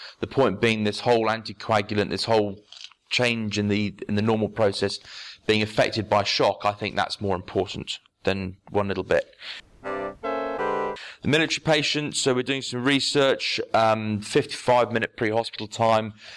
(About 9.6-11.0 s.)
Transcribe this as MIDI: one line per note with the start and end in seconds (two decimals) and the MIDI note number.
9.84 10.08 43
9.84 10.08 48
9.84 10.08 74
10.23 10.57 58
10.23 10.57 61
10.23 10.57 69
10.23 10.57 72
10.23 10.57 76
10.23 10.57 80
10.58 10.91 50
10.58 10.91 56
10.58 10.91 67
10.58 10.91 71
10.58 10.91 72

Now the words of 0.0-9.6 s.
The point being this whole anticoagulant, this whole change in the in the normal process being affected by shock, I think that's more important than one little bit.